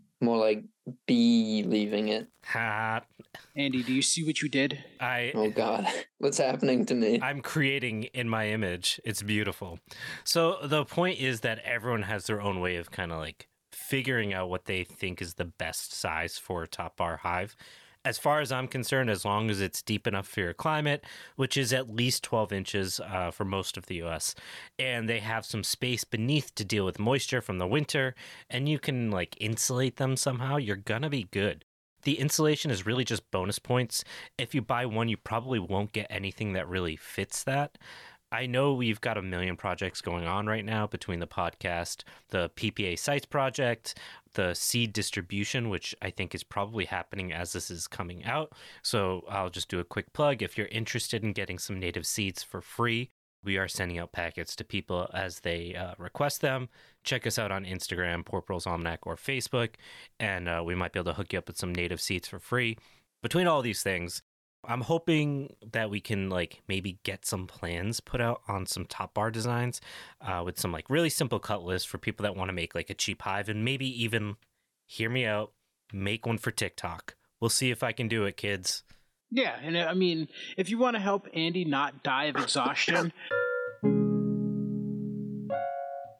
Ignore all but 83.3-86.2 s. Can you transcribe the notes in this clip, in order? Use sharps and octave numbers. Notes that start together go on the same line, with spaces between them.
B4 C#5 F6 A6
C3 E3 G#3 C#4 G#4
C#5 F5 F#5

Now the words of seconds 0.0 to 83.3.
More like be leaving it. Ha, Andy, do you see what you did? I Oh God, what's happening to me? I'm creating in my image. It's beautiful. So the point is that everyone has their own way of kind of like figuring out what they think is the best size for a top bar hive. As far as I'm concerned, as long as it's deep enough for your climate, which is at least 12 inches uh, for most of the US, and they have some space beneath to deal with moisture from the winter, and you can like insulate them somehow, you're gonna be good. The insulation is really just bonus points. If you buy one, you probably won't get anything that really fits that. I know we've got a million projects going on right now between the podcast, the PPA sites project, the seed distribution, which I think is probably happening as this is coming out. So I'll just do a quick plug. If you're interested in getting some native seeds for free, we are sending out packets to people as they uh, request them. Check us out on Instagram, Poor Proles Almanac, or Facebook, and uh, we might be able to hook you up with some native seeds for free. Between all these things, I'm hoping that we can like maybe get some plans put out on some top bar designs uh, with some like really simple cut lists for people that want to make like a cheap hive and maybe even hear me out, make one for TikTok. We'll see if I can do it, kids. Yeah, and I mean, if you want to help Andy not die of exhaustion,